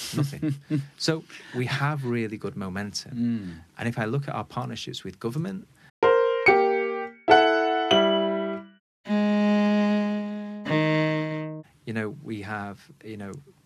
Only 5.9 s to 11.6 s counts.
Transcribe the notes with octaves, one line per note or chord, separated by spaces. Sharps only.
A#4 C5
A#3 G4 C#7
E4 A4 F#5
G3 E4 F#7
G#3
D#3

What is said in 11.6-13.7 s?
you know we have you know